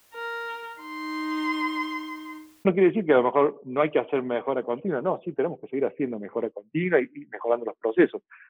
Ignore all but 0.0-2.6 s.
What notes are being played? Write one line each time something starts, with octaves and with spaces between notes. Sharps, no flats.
A#4
D#4 C6